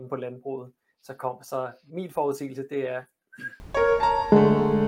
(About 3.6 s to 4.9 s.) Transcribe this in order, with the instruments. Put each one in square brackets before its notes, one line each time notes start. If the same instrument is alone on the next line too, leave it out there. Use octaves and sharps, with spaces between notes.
[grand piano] A#4 C#5
A5 A#5
[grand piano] D3 A3 [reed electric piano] G#3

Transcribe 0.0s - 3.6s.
dem på landbruget, så kom så min forudsigelse, det er